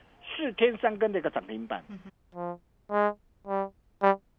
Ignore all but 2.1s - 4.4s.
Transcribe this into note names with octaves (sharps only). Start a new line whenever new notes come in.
F3
G#3
G3
G3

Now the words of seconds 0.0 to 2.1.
四天三根的一个涨停板，